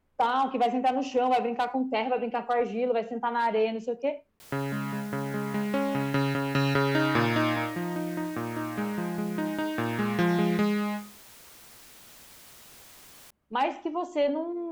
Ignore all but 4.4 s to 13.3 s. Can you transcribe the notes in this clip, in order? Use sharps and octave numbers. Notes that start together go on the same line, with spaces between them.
C#3
G#3
G#3
C#3
G#3
G#3
C#4
C#3
C#3
C#3
C#3
C#3
D#4
A#2
D#4
D#4
F3
D#4
D#4
A#2
D#4
G#3
F3
G#3
D#4
D#4
A#2
G#3
F3
G#3
G#3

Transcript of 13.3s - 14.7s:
mas que você não,